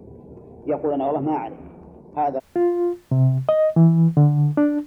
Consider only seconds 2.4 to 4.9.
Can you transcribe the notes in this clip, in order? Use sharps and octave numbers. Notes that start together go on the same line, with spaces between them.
F4
C3
D#5
E3
D3
D4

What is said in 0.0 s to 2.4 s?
يقول أنا والله ما أعرف. هذا